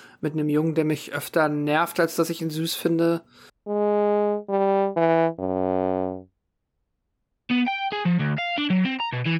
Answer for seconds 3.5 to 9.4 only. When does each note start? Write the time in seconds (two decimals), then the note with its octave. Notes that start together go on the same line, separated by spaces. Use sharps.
3.68 G#3
4.49 G3
4.97 E3
5.39 F#2
7.51 B3
7.68 G5
7.93 G#4
8.06 F3
8.20 D2
8.39 F5
8.58 D4
8.70 F#3
8.85 C4
9.00 A#5
9.13 B2
9.26 E3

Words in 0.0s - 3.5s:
mit einem Jungen, der mich öfter nervt, als dass ich ihn süß finde.